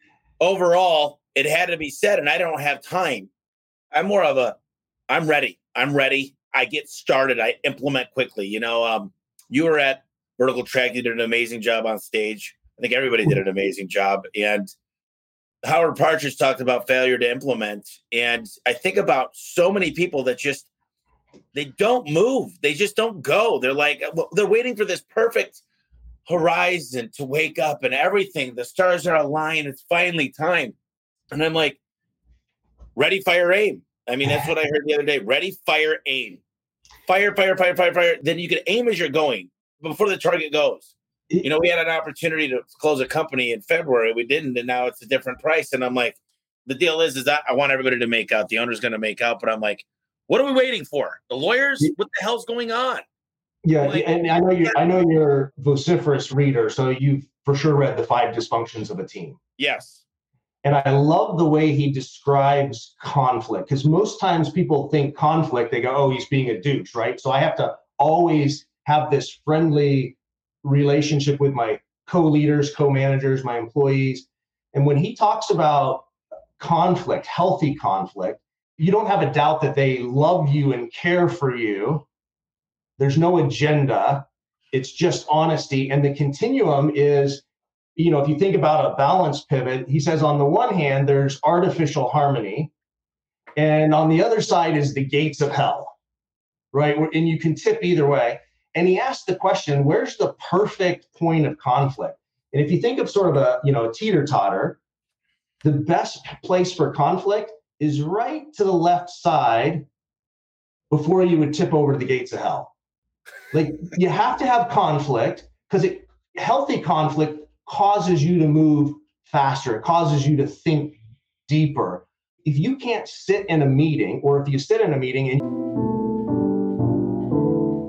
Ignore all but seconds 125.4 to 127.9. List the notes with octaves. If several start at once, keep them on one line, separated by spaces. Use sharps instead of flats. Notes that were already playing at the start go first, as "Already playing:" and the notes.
Already playing: B2 C4 E4
C2 B2 A3
B2 G3 D4 A4
B1 B2 G3 D4 F4
E2 D3 A3 E4 B4